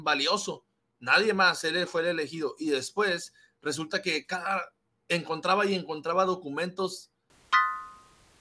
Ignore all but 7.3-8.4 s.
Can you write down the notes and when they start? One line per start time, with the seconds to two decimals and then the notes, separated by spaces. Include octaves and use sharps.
7.53 C6 D#6 F6 F#6 A6 B6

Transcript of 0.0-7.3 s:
valioso. Nadie más, él fue el elegido. Y después resulta que cada encontraba y encontraba documentos